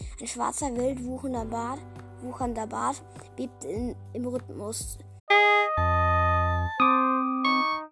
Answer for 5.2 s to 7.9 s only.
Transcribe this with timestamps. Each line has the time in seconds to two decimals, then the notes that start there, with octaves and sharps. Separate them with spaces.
5.30 G#4 D#5
5.78 F2 A5
6.80 C4 C5 D6 D#6
7.44 D#4 C#6